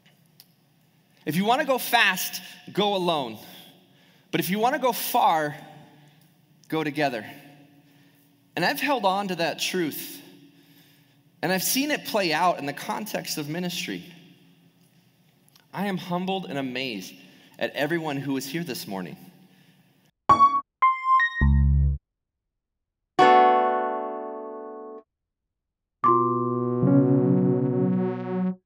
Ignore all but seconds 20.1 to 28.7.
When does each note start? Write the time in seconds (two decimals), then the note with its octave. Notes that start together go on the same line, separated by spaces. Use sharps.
20.29 C#6
20.82 C6
21.20 A#6
21.41 C#2
23.19 A3 B3 D4 F#4
26.04 B2 F4 C6 D6
26.82 C#3 F#3 C#4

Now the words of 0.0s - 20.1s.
If you want to go fast, go alone. But if you want to go far, go together. And I've held on to that truth And I've seen it play out in the context of ministry. I am humbled and amazed at everyone who is here this morning.